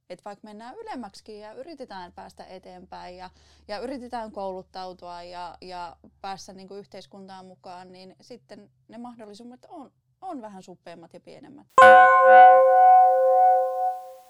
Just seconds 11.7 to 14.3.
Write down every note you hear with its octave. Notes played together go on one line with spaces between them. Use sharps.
C5 F#5